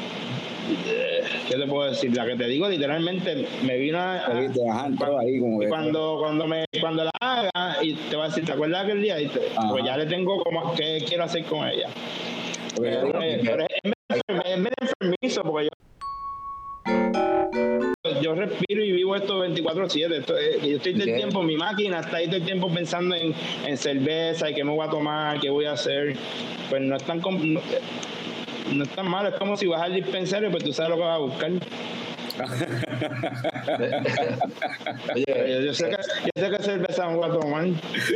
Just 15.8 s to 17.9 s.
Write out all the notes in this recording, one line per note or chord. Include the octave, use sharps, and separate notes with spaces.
C#6
G3 A#3 F4 A4 C5 C#5
E4 F#4 D5 D#5 G5 G#5
A#3 F#4 B4 D5
C4 F#4 A4 A5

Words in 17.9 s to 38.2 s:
yo, yo, respiro y vivo esto 24-7. Yo estoy todo el tiempo, mi máquina está ahí todo el tiempo pensando en, en cerveza y qué me voy a tomar, qué voy a hacer. Pues no es tan no es tan malo, es como si vas al dispensario, pues tú sabes lo que vas a buscar. Oye, yo, sé que, yo sé que cerveza un guatomán.